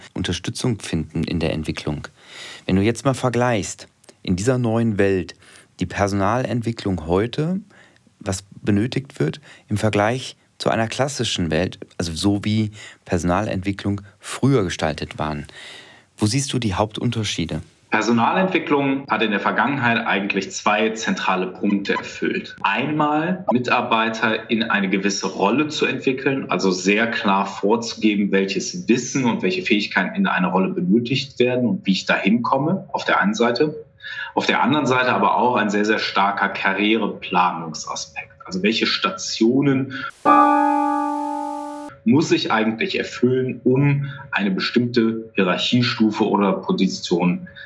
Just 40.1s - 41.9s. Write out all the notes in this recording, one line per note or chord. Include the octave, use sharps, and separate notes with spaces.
D4 G#5 D6 D#6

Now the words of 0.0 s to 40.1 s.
Unterstützung finden in der Entwicklung. Wenn du jetzt mal vergleichst, in dieser neuen Welt die Personalentwicklung heute, was benötigt wird, im Vergleich zu einer klassischen Welt, also so wie Personalentwicklung früher gestaltet waren. Wo siehst du die Hauptunterschiede? Personalentwicklung hat in der Vergangenheit eigentlich zwei zentrale Punkte erfüllt. Einmal Mitarbeiter in eine gewisse Rolle zu entwickeln, also sehr klar vorzugeben, welches Wissen und welche Fähigkeiten in einer Rolle benötigt werden und wie ich dahin komme, auf der einen Seite. Auf der anderen Seite aber auch ein sehr, sehr starker Karriereplanungsaspekt. Also welche Stationen